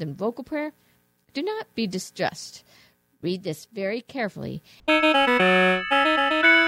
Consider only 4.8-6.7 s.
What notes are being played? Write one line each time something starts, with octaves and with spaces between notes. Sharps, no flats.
D#4 E6 G#6 C#7 E7
D#4
C#4
B3
F#3 D#6 A6 C#7 F#7
C#4 E6 G#6 B6 E7
D#4
C#4
D#4
E4 F#6 C#7 F#7